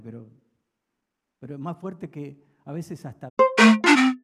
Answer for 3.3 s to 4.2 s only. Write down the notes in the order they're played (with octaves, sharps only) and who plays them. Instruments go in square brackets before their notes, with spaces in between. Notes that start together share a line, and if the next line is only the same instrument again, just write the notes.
[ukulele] C5
[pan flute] A3 [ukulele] A#4
[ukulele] F4
[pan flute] D4
C4